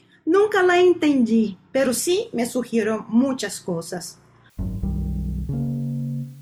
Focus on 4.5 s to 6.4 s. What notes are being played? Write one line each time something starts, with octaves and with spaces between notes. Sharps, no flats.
G#1 F#2
B1 F#2 D#3 G3
C#3 A#3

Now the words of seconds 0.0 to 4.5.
Nunca la entendí, pero sí me sugirió muchas cosas.